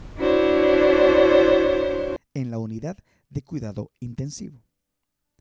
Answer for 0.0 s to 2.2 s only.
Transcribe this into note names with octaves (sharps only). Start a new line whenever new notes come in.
D4 E4 F#4 C5 C#5